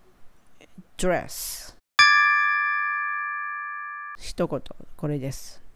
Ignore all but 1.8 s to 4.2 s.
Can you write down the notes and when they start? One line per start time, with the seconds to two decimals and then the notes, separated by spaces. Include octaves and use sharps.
1.99 D6 G#6 A6 D7